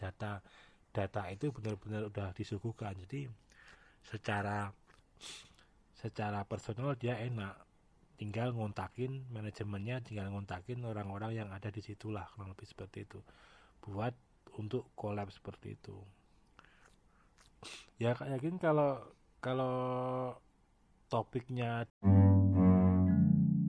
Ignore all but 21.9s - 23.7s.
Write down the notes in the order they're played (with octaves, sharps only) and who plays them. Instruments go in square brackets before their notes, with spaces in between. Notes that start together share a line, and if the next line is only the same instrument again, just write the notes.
[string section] G2 [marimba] F#3 A#3 C#4
[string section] F#2 [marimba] F#3 A#3 C#4
[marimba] D3 F3 G#3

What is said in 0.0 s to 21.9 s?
Data data itu benar-benar udah disuguhkan. Jadi secara secara personal dia enak tinggal ngontakin manajemennya tinggal ngontakin orang-orang yang ada di situlah kurang lebih seperti itu. Buat untuk collab seperti itu. Ya yakin kalau kalau topiknya